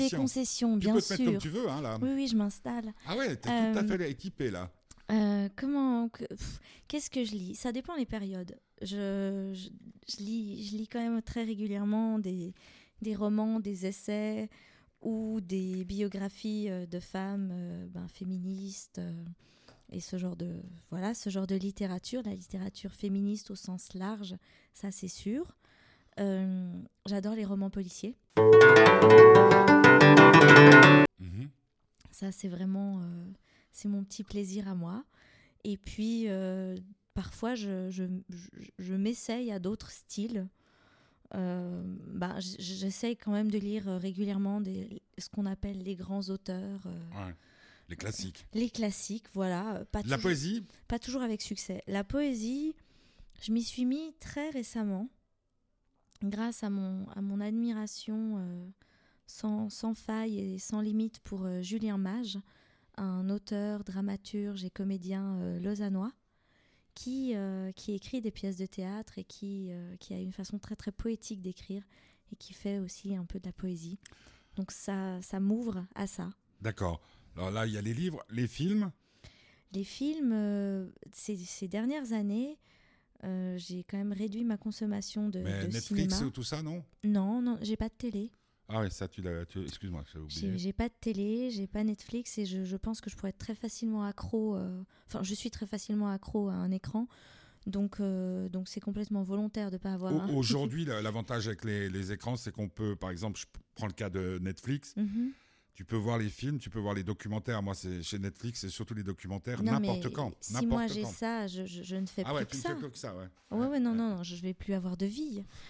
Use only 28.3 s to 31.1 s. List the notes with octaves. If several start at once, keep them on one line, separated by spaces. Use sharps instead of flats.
A2
F#4
C3
B3
A2
G2 F#3
A2
B2
F#4
G3
G3
D4
C3 B3
D3 G3
C3 E3 G3
B2 E3
D3
C3 E4
D3
C4
C3
D3 F#3